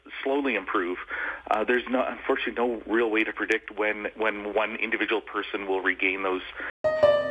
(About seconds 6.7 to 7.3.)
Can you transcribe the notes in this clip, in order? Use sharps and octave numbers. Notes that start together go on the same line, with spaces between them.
D#5
D5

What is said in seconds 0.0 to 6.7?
slowly improve. Uh, there's no, unfortunately no real way to predict when when one individual person will regain those